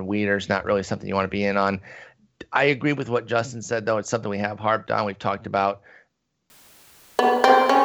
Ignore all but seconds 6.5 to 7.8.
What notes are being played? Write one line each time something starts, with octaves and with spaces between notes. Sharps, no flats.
B3
C4
C#4